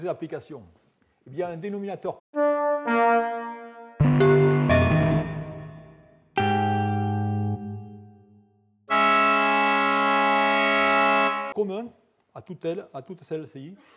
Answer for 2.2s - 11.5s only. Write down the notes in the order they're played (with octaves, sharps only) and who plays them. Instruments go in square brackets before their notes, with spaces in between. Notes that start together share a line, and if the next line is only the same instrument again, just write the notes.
[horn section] D4
A#3
[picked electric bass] D3 B3
[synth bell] G4
[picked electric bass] F2 B2 [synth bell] D#5 E5
[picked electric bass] A1 D#3
[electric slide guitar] G#2 G4
[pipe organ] G#3 C#4 E5